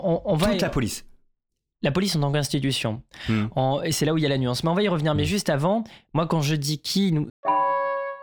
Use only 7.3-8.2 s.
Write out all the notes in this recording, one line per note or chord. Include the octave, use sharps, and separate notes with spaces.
C#5 E5 G5 B5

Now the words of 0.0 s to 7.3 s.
on, on va... Toute la police la police en tant qu'institution. Mmh. Et c'est là où il y a la nuance. Mais on va y revenir. Mmh. Mais juste avant, moi, quand je dis qui,